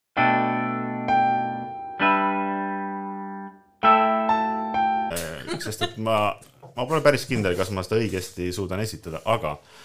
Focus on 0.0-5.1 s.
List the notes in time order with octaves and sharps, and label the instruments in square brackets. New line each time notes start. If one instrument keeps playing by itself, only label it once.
[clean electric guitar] B2 A3 D4 A4 [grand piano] G5
[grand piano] G5
[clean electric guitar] G3 D4 B4 E5
[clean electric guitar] A3 E4 A4 E5 [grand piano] G5
[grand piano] A5
G5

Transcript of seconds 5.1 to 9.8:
sest et ma, ma pole päris kindel, kas ma seda õigesti suudan esitada, aga